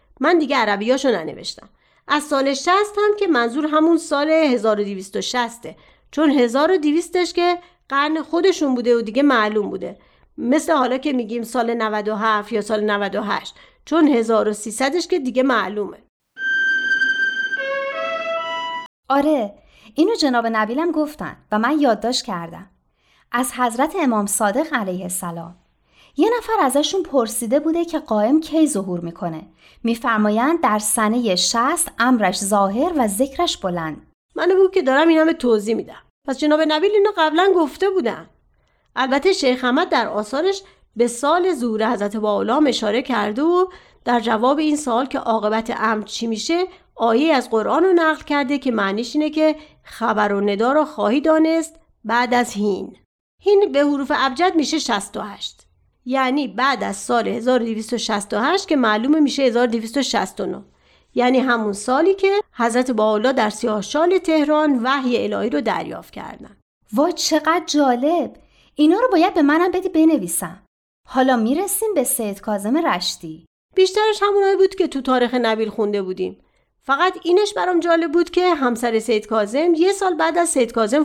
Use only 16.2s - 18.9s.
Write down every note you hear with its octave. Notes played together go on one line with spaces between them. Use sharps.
G6
C#5
E5
B5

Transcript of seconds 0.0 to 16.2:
من دیگه عربیاشو ننوشتم. از سال 60 هم که منظور همون سال 1260 چون 1200ش که قرن خودشون بوده و دیگه معلوم بوده. مثل حالا که میگیم سال 97 یا سال 98 چون 1300ش که دیگه معلومه.